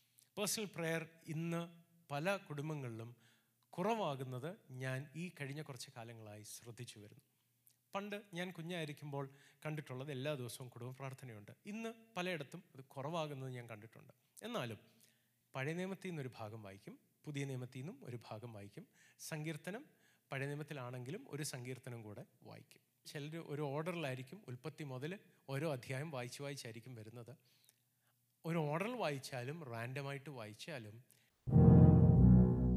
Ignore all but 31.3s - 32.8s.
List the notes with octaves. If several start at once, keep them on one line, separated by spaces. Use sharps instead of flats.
F1 A#1 B2 D#3
B1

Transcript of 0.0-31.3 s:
പേഴ്സണൽ പ്രെയർ ഇന്ന് പല കുടുംബങ്ങളിലും കുറവാകുന്നത് ഞാൻ ഈ കഴിഞ്ഞ കുറച്ച് കാലങ്ങളായി ശ്രദ്ധിച്ചു വരുന്നു. പണ്ട് ഞാൻ കുഞ്ഞായിരിക്കുമ്പോൾ കണ്ടിട്ടുള്ളത് എല്ലാ ദിവസവും കുടുംബ പ്രാർത്ഥനയുണ്ട്. ഇന്ന് പലയിടത്തും അത് കുറവാകുന്നത് ഞാൻ കണ്ടിട്ടുണ്ട്. എന്നാലും പഴയ നിയമത്തിൽ നിന്നൊരു ഭാഗം വായിക്കും പുതിയ നിയമത്തിൽ നിന്നും ഒരു ഭാഗം വായിക്കും. സങ്കീർത്തനം പഴയ നിയമത്തിലാണെങ്കിലും ഒരു സങ്കീർത്തനം കൂടെ വായിക്കും. ചിലർ ഒരു ഓർഡറിലായിരിക്കും ഉൽപ്പത്തി മുതൽ ഓരോ അധ്യായം വായിച്ച് വായിച്ചായിരിക്കും വരുന്നത്. ഒരു ഓർഡറിൽ വായിച്ചാലും റാൻഡമായിട്ട് വായിച്ചാലും